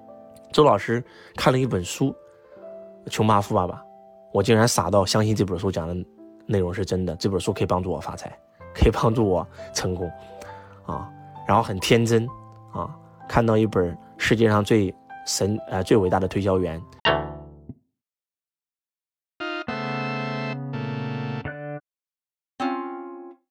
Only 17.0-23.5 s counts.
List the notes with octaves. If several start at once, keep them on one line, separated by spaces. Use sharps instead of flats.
D2 E3 A3 A#5
D#4 F4
C#3 A3 B3 C5 E5
A#2 A3
D3 D5 F#6
C4 C#4 F4